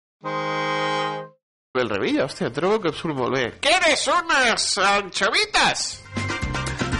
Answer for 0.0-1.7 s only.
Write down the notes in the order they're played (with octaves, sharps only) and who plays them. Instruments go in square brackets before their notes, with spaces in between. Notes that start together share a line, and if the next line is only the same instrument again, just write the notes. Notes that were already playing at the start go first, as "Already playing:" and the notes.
[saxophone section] D#3 C5 [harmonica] G#3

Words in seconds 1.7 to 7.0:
bé el Revilla, hòstia, trobo que em surt molt bé. ¿Quieres unas anchovitas?